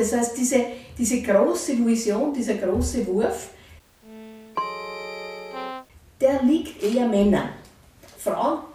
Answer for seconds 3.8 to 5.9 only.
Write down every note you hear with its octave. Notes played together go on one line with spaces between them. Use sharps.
A3
F#3 G#4 A4 D#5 C6 D7
C4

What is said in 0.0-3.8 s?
Das heißt, diese, diese große Vision, dieser große Wurf,